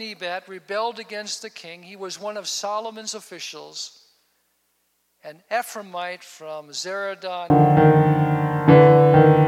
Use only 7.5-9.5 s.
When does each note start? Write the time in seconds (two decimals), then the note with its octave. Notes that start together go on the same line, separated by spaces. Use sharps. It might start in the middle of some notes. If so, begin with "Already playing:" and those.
Already playing: D3 D#3 F3
7.77 D#3
8.68 D3 E3
9.14 D#3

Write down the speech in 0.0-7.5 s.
Nebat, rebelled against the king. He was one of Solomon's officials, an Ephraimite from Zeredah,